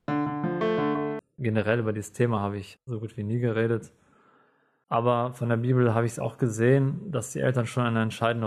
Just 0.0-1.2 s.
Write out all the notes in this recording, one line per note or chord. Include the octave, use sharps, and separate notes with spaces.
D3
D3
F3
A3
D3
A3